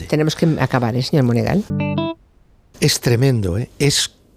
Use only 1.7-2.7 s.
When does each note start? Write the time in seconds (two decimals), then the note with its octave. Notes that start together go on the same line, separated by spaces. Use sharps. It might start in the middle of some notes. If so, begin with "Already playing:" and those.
Already playing: G2 D3
1.80 D4
1.98 E4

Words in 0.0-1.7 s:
Tenemos que acabar, ¿eh, señor Monegal?